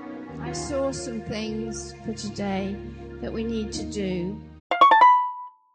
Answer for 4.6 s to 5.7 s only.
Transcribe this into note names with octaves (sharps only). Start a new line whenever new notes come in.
F5
C#6
A5
B5